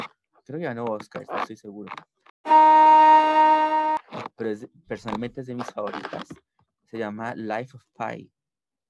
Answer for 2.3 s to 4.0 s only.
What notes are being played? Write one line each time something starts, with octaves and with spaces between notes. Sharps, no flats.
D#4 A#5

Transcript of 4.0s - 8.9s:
pero es, personalmente es de mis favoritas, se llama Life of Pi.